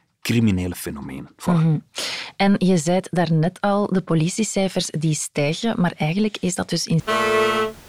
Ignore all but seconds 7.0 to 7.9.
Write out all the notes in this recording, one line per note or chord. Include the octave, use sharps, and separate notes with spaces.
A#2 A3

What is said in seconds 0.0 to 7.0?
criminele fenomenen. Mhm. En je zei daarnet al, de politiecijfers die stijgen, maar eigenlijk is dat dus in